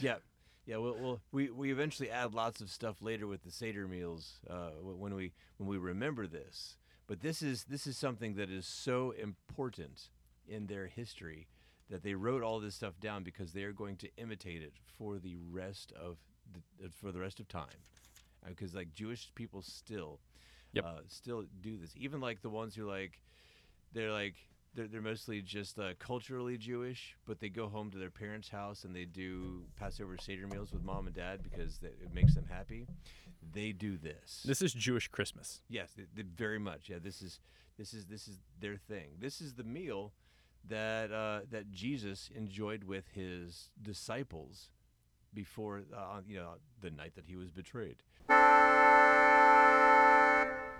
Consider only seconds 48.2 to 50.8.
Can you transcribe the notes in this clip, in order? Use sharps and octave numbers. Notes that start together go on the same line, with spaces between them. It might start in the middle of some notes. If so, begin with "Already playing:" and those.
C4 D4 A4